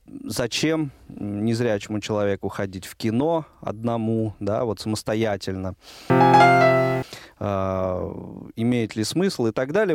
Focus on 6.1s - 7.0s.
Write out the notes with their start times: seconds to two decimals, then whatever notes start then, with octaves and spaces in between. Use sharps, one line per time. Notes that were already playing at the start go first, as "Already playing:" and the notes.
Already playing: C3 F3
6.21 G#5
6.34 G#5
6.40 F5
6.61 E5